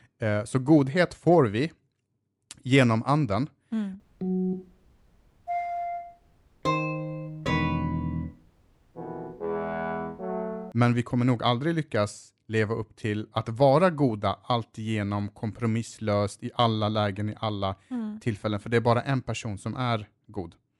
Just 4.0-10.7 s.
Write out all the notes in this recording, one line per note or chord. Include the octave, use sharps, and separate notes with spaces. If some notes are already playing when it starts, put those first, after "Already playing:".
F#3
F5
D#3 C5
E1 D#3 B4 C#5
F2 B2 D#3 E3
E2 G#3
F#3 A3